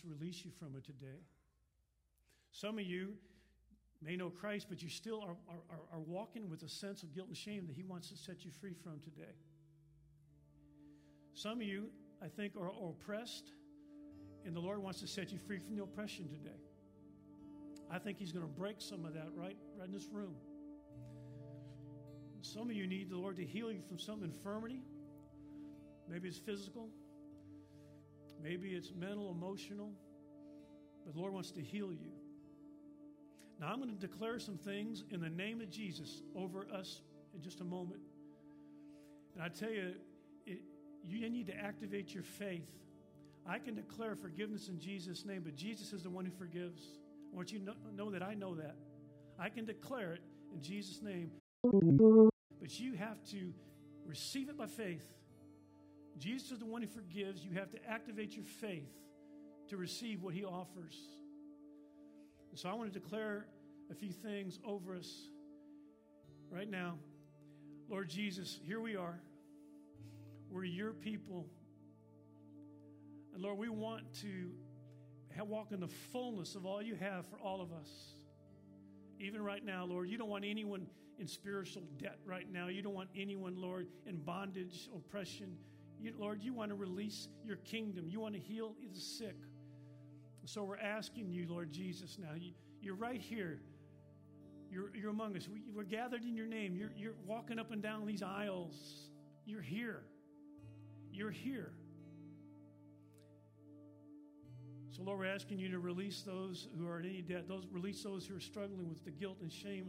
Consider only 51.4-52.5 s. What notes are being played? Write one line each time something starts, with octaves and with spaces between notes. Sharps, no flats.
B3
G3
E3
C#3
A3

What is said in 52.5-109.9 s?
but you have to receive it by faith. Jesus is the one who forgives. You have to activate your faith to receive what he offers. And so I want to declare a few things over us right now. Lord Jesus, here we are. We're your people. And Lord, we want to walk in the fullness of all you have for all of us. Even right now, Lord, you don't want anyone in spiritual debt right now. You don't want anyone, Lord, in bondage, oppression. You, Lord, you want to release your kingdom. You want to heal the sick. So we're asking you, Lord Jesus, now. You, you're right here. You're, you're among us. We, are gathered in your name. You're, you're walking up and down these aisles. You're here. You're here. So, Lord, we're asking you to release those who are in any debt, those, release those who are struggling with the guilt and shame